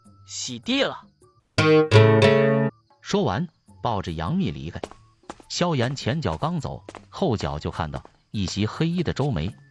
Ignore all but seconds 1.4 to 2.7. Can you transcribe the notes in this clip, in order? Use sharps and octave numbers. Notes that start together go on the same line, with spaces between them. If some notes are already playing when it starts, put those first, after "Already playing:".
D#3
A2 C#3 A3
C#3 A3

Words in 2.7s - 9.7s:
说完，抱着杨幂离开。萧炎前脚刚走，后脚就看到一袭黑衣的周梅